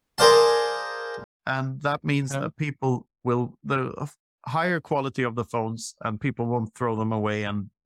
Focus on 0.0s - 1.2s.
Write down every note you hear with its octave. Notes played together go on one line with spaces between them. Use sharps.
G#4 A#4 C5 D5 F5 A5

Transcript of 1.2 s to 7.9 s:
and that means Yeah. that people will the higher quality of the phones, and people won't throw them away and